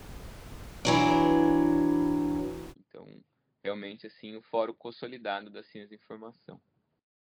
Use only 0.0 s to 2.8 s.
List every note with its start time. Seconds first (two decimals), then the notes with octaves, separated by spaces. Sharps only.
0.85 E3 F#3 D4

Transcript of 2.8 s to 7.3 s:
Então, realmente assim, o fórum consolidado da ciência da informação.